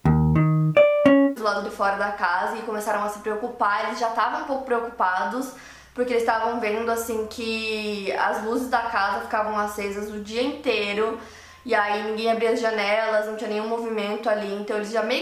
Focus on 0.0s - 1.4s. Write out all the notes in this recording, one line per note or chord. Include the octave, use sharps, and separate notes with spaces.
D#2
D#3
D5
C#4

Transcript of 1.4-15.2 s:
do lado de fora da casa e começaram a se preocupar. Eles já estavam um pouco preocupados, porque eles estavam vendo assim que as luzes da casa ficavam acesas o dia inteiro. E aí ninguém abria as janelas, não tinha nenhum movimento ali, então eles já meio